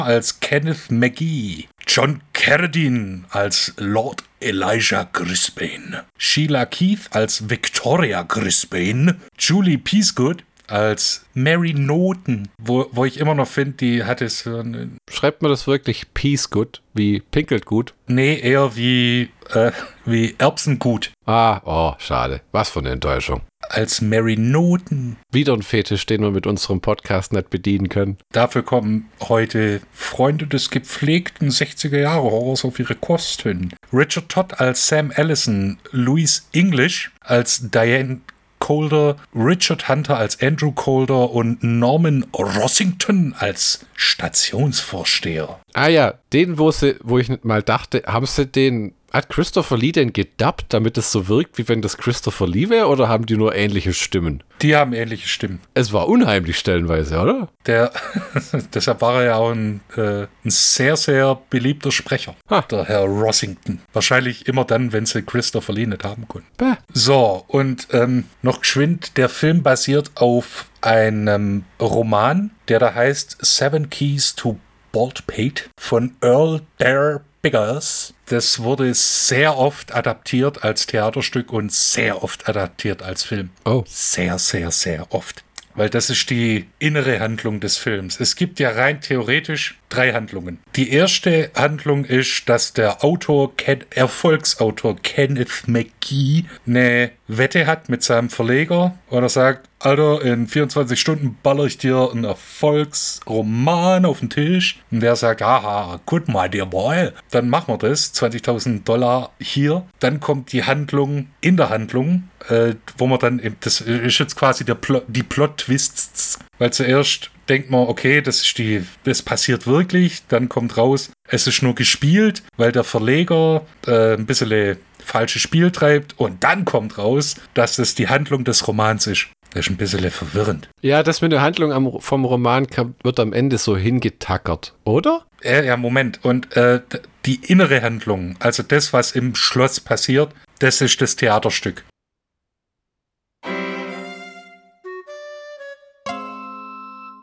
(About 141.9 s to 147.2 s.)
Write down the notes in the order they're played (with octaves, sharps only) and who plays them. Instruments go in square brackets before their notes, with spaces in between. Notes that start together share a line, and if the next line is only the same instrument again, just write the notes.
[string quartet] F#3 G3 C4 E4
F5
[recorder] F#4
D5
C#5
[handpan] G#3 C4 [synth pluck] C#5 F5 [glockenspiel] C6 [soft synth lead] E6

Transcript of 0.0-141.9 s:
als Kenneth McGee, John Carradine als Lord Elijah Grisbane, Sheila Keith als Victoria Grisbane, Julie Peasgood als Mary Noten, wo, wo ich immer noch finde, die hat es. Äh, Schreibt man das wirklich Peasgood, wie pinkelt gut? Nee, eher wie, äh, wie Erbsengut. Ah, oh, schade. Was für eine Enttäuschung als Mary Noten. Wieder ein Fetisch, den wir mit unserem Podcast nicht bedienen können. Dafür kommen heute Freunde des gepflegten 60er-Jahre-Horrors auf ihre Kosten. Richard Todd als Sam Allison, Louise English als Diane Colder, Richard Hunter als Andrew Colder und Norman Rossington als Stationsvorsteher. Ah ja, den, wo, sie, wo ich nicht mal dachte, haben sie den hat Christopher Lee denn gedubbt, damit es so wirkt, wie wenn das Christopher Lee wäre, oder haben die nur ähnliche Stimmen? Die haben ähnliche Stimmen. Es war unheimlich stellenweise, oder? Der, deshalb war er ja auch ein, äh, ein sehr, sehr beliebter Sprecher, ha. der Herr Rossington. Wahrscheinlich immer dann, wenn sie Christopher Lee nicht haben konnten. Bäh. So, und ähm, noch geschwind, der Film basiert auf einem Roman, der da heißt Seven Keys to Baldpate von Earl Dare Biggers. Das wurde sehr oft adaptiert als Theaterstück und sehr oft adaptiert als Film. Oh. Sehr, sehr, sehr oft. Weil das ist die innere Handlung des Films. Es gibt ja rein theoretisch drei Handlungen. Die erste Handlung ist, dass der Autor, Ken, Erfolgsautor Kenneth McGee eine Wette hat mit seinem Verleger und er sagt, Alter, in 24 Stunden baller ich dir einen Erfolgsroman auf den Tisch. Und der sagt, haha, gut my dear boy. Dann machen wir das, 20.000 Dollar hier. Dann kommt die Handlung in der Handlung, äh, wo man dann, das ist jetzt quasi der Plot, die Plot-Twists, weil zuerst denkt man, okay, das ist die, das passiert wirklich. Dann kommt raus, es ist nur gespielt, weil der Verleger äh, ein bisschen falsches Spiel treibt. Und dann kommt raus, dass es die Handlung des Romans ist. Das ist ein bisschen verwirrend. Ja, das mit der Handlung am, vom Roman wird am Ende so hingetackert, oder? Ja, ja Moment. Und äh, die innere Handlung, also das, was im Schloss passiert, das ist das Theaterstück.